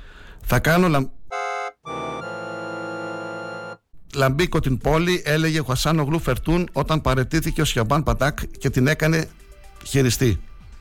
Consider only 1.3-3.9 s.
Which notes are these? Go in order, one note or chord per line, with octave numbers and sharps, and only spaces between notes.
G#4 C5 F5 F#5 E6
D2 C3 D#3 E3 D6
A2 E3 F3 F6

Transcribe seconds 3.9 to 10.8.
λαμπίκο την πόλη, έλεγε ο Χασάνο Γλου Φερτούν όταν παρετήθηκε ο Σιαμπάν Πατάκ και την έκανε χειριστή.